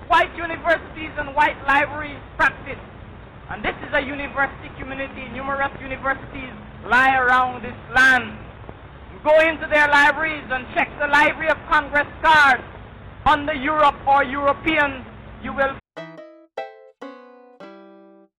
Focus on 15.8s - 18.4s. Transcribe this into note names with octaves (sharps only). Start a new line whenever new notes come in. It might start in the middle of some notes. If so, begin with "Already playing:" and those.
E3 D#4 E5
E4 D#5
A4 C5 E5 G5
B3 C#4 C5
G3 E4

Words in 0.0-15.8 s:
white universities and white libraries practice. And this is a university community. Numerous universities lie around this land. You go into their libraries and check the Library of Congress card. Under Europe or European, you will